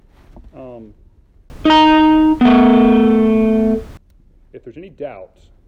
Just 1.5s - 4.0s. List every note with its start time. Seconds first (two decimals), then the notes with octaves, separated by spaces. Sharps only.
1.65 D#4 A#5
2.41 A3 B3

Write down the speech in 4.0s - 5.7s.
if there's any doubt,